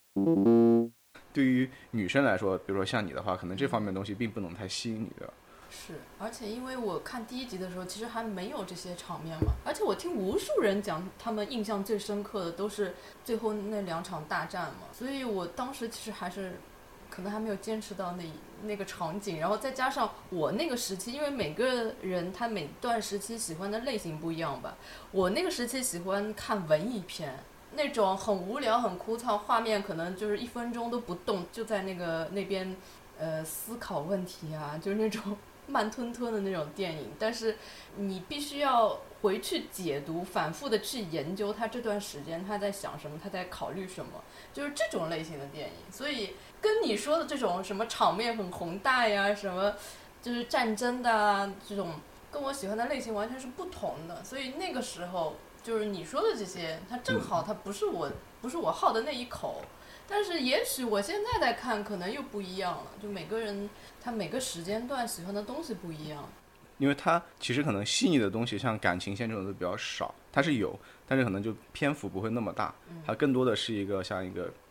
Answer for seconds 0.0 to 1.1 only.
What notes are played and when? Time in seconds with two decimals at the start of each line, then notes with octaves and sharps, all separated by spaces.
0.16 G2
0.26 E3
0.35 G2
0.45 A#2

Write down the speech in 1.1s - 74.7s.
对于女生来说，比如说像你的话，可能这方面东西并不能太吸引你的。是，而且因为我看第一集的时候，其实还没有这些场面嘛。而且我听无数人讲，他们印象最深刻的都是最后那两场大战嘛。所以我当时其实还是，可能还没有坚持到那那个场景。然后再加上我那个时期，因为每个人他每段时期喜欢的类型不一样吧。我那个时期喜欢看文艺片，那种很无聊、很枯燥，画面可能就是一分钟都不动，就在那个那边，呃，思考问题啊，就是那种。慢吞吞的那种电影，但是你必须要回去解读，反复的去研究他这段时间他在想什么，他在考虑什么，就是这种类型的电影。所以跟你说的这种什么场面很宏大呀，什么就是战争的这种，跟我喜欢的类型完全是不同的。所以那个时候就是你说的这些，它正好它不是我不是我好的那一口。但是也许我现在在看，可能又不一样了。就每个人他每个时间段喜欢的东西不一样。因为它其实可能细腻的东西，像感情线这种都比较少，它是有，但是可能就篇幅不会那么大。它更多的是一个像一个